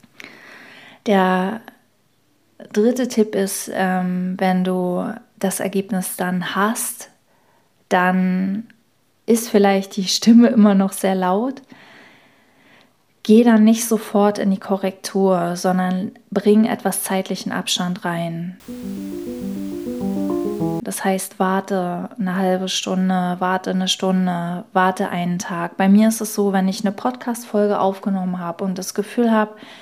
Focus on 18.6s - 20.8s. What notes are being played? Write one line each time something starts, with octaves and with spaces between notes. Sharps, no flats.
B3
G3
D4
F4
B3
G3
D4
F4
B3
G3
D4
F4
G#3
E3